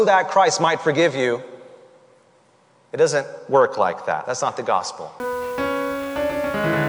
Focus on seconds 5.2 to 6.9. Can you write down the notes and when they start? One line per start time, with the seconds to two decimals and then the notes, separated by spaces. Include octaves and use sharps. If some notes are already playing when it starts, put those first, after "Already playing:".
Already playing: B3
5.58 C#4
6.16 D4
6.30 D4
6.44 C#4
6.54 G#3
6.64 E3
6.73 D3